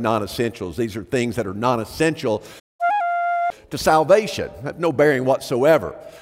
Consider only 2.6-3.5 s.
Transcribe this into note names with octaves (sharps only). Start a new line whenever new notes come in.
F5
G#5
F5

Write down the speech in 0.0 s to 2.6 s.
non essentials, these are things that are non essential